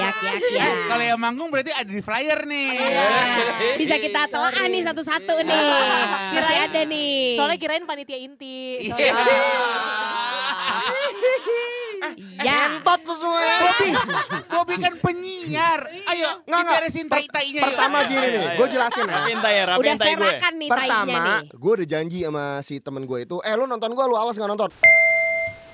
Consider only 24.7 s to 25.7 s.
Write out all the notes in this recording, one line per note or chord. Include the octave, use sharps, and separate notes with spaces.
E5 C7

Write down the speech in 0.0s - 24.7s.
Yak, yak, yak. Kalau yang manggung berarti ada di flyer nih. Iya. Bisa kita telaah nih satu-satu nih. Iya. Masih ada nih. Soalnya kirain panitia inti. Iya. Ya. Tot tuh semuanya. Bobby, Bobby kan penyiar. Ayo, Nggak, nggak. diberesin tai-tainya yuk. Pertama gini nih, gue jelasin ya. Rapiin tai ya, Udah tai gue. serakan nih Pertama, gue udah janji sama si temen gue itu, eh lu nonton gue, lu awas gak nonton.